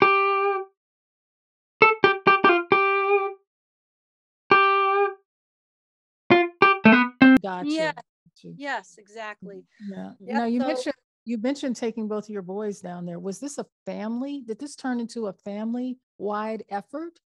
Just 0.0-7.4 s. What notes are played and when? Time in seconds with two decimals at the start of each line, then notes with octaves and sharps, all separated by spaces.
0.02 G4
1.82 A4
2.04 G4
2.27 G4
2.44 G4
2.49 F4
2.72 G4
4.51 G4
6.31 F4
6.62 G4
6.85 A3
6.92 B3
7.22 C4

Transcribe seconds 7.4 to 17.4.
Gotcha. Yeah. Yes, exactly. Yeah. Now you so, mentioned you mentioned taking both of your boys down there. Was this a family? Did this turn into a family wide effort?